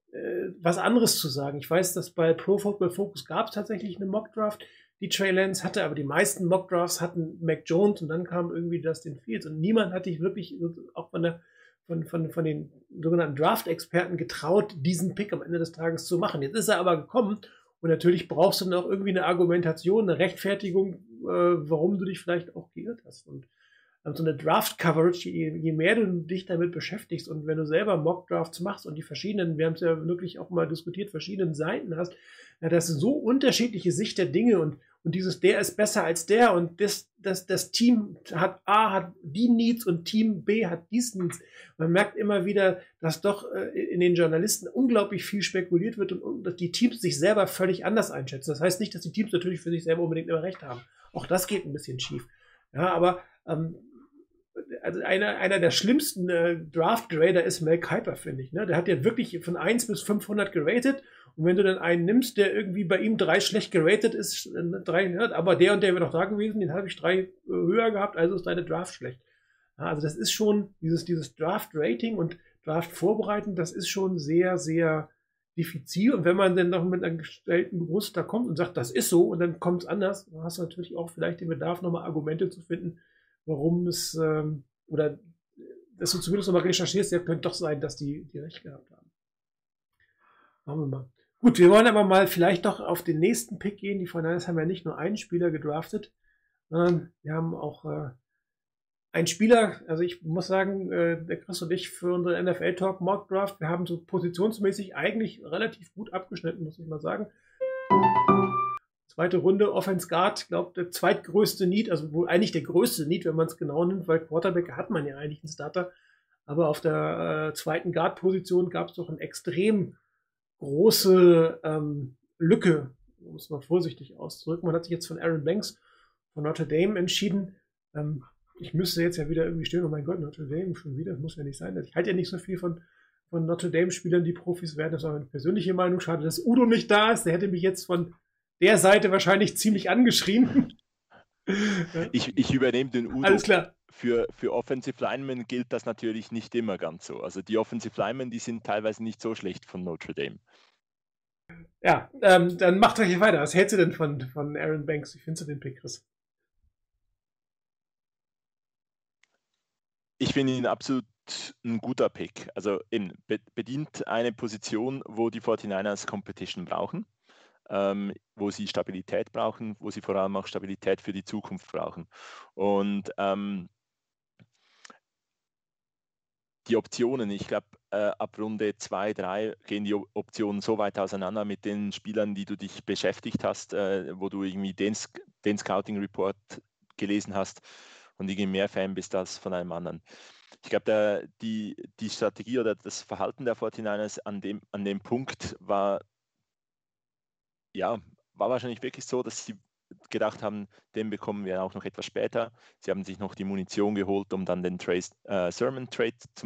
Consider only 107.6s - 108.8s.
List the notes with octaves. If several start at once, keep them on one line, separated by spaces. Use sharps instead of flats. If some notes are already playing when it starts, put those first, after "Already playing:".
Already playing: C5
C2 B2 G3 B5
A5
B5
C2 B2 G3 D6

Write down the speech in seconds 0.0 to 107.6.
äh, was anderes zu sagen. Ich weiß, dass bei Pro Football Focus gab es tatsächlich eine Mock Draft, die Trey Lance hatte, aber die meisten Mock Drafts hatten Mac Jones und dann kam irgendwie Dustin Fields und niemand hatte ich wirklich, auch von der von, von, von den sogenannten Draft-Experten getraut, diesen Pick am Ende des Tages zu machen. Jetzt ist er aber gekommen und natürlich brauchst du noch irgendwie eine Argumentation, eine Rechtfertigung, äh, warum du dich vielleicht auch geirrt hast. Und so eine Draft-Coverage, je, je mehr du dich damit beschäftigst und wenn du selber Mock-Drafts machst und die verschiedenen, wir haben es ja wirklich auch mal diskutiert, verschiedenen Seiten hast, ja, das ist so unterschiedliche Sicht der Dinge und, und dieses, der ist besser als der und das, das, das Team hat A hat die Needs und Team B hat dies Needs. Man merkt immer wieder, dass doch äh, in den Journalisten unglaublich viel spekuliert wird und, und dass die Teams sich selber völlig anders einschätzen. Das heißt nicht, dass die Teams natürlich für sich selber unbedingt immer recht haben. Auch das geht ein bisschen schief. Ja, aber ähm, also einer, einer der schlimmsten äh, Draft-Grader ist Mel Kiper, finde ich. Ne? Der hat ja wirklich von 1 bis 500 geratet. Und wenn du dann einen nimmst, der irgendwie bei ihm drei schlecht geratet ist, drei, ja, aber der und der wäre noch da gewesen, den habe ich drei äh, höher gehabt, also ist deine Draft schlecht. Ja, also das ist schon dieses, dieses Draft-Rating und Draft-Vorbereiten, das ist schon sehr, sehr diffizil. Und wenn man dann noch mit einem gestellten Gerüst da kommt und sagt, das ist so, und dann kommt es anders, dann hast du natürlich auch vielleicht den Bedarf, nochmal Argumente zu finden, warum es, ähm, oder dass du zumindest nochmal recherchierst, ja, könnte doch sein, dass die, die recht gehabt haben. Machen wir mal. Gut, wir wollen aber mal vielleicht doch auf den nächsten Pick gehen. Die Fortinanders haben ja nicht nur einen Spieler gedraftet, sondern wir haben auch äh, einen Spieler, also ich muss sagen, äh, der Chris und ich für unsere NFL Talk Mock Draft, wir haben so positionsmäßig eigentlich relativ gut abgeschnitten, muss ich mal sagen.